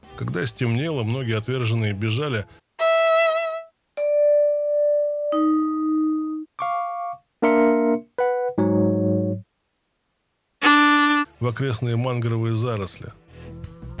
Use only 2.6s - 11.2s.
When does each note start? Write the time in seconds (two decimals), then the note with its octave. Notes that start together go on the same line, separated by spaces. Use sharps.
2.79 E5
3.97 D5
5.32 D#4
6.59 F5 C#6 D6
7.42 A#3 D4 A#4 E5 C6 C#7
8.18 B4 F#5
8.58 G#2 F#3 C#5
10.63 D4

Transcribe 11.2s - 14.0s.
в окрестные мангровые заросли.